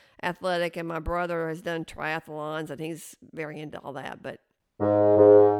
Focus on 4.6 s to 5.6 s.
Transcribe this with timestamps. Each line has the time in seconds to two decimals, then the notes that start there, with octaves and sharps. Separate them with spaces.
4.81 G#2
5.17 G#2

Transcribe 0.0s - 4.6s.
athletic, and my brother has done triathlons and he's very into all that, but